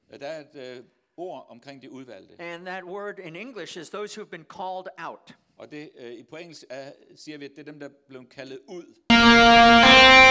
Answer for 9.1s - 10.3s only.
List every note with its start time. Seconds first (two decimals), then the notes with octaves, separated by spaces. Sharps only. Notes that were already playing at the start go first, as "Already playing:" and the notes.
Already playing: A#3
9.83 C4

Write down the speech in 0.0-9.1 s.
Der er et øh, ord omkring de udvalgte. And that word in English is those who've been called out. Og det, øh, på engelsk er, siger vi, at det er dem, der er blevet kaldet ud.